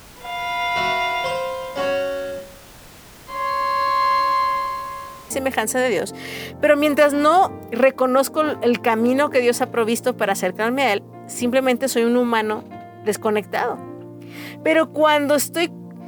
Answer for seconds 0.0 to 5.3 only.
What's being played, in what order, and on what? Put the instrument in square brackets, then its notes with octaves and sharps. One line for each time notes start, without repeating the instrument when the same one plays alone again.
[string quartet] B4 F5
[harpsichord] F#4 E5
C5 C6
C#4 F#4 C#5
[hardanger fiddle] C#5 C6